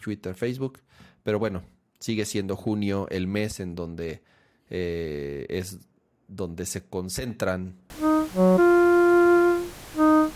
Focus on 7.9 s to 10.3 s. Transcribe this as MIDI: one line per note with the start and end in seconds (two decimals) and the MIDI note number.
7.98 8.21 63
8.32 8.57 54
8.58 9.66 65
9.96 10.23 63